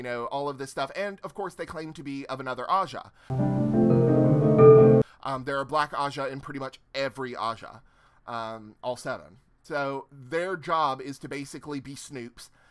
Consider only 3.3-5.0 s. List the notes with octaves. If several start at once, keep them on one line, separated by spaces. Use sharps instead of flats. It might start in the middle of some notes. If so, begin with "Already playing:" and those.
Already playing: C3
G3 D4
A2
F3 A3 C4
C3 A#4
D#3 A3 C4 D#4
D3
A3 D#4
C3 A4
D#3 A3 C4